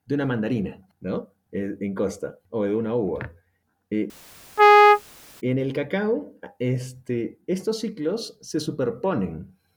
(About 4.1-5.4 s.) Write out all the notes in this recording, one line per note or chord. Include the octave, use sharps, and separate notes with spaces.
G#4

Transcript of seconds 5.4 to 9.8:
en el cacao, este, estos ciclos se superponen,